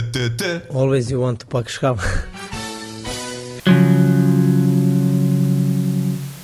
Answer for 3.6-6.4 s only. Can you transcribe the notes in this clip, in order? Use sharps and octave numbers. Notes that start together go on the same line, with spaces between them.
C#3 F3 F#3